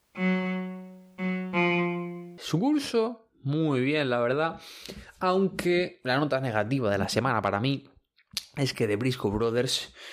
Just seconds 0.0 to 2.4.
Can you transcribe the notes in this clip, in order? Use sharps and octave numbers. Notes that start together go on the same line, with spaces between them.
F#3
F#3
F3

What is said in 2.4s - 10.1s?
Su curso, muy bien, la verdad. Aunque la nota negativa de la semana para mí es que de Briscoe Brothers